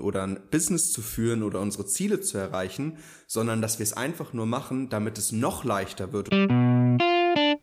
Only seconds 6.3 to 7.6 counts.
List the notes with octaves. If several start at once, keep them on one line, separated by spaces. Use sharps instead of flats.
G3
B2
F4
D4